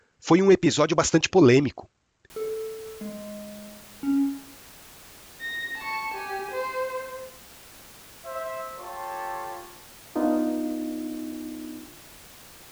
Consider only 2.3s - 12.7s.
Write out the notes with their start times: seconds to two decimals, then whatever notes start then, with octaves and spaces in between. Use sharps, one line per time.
2.36 A4
3.01 G#3
4.03 C#4
5.41 A#6
5.78 A5 C#6
6.14 G4 G#5
6.51 C5
8.25 C5 E5
8.78 F4 G4 A4 C#5
10.16 B3 D4 D#4 F4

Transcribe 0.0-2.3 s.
foi um episódio bastante polêmico.